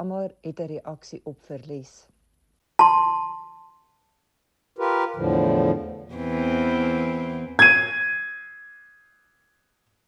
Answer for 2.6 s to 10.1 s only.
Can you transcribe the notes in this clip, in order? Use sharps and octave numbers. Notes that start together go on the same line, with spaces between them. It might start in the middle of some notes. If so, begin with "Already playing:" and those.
A5 C6
F4 G4 A#4 B4
E2 A2 D3 F3
E2 E3 C4
G#6 D#7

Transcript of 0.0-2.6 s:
Almal het 'n reaksie op verlies.